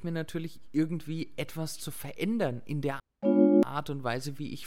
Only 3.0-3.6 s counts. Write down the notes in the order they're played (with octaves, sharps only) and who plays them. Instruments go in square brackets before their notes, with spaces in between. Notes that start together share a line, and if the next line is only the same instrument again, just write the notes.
[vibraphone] G#3 B3 D4 F4 C#5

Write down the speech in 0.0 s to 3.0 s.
mir natürlich irgendwie etwas zu verändern in der